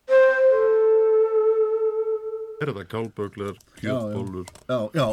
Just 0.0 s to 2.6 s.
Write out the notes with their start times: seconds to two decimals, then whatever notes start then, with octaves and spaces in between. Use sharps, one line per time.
0.09 C5
0.49 A4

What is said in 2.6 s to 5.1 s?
er þetta kálböglar, já, já, já, já.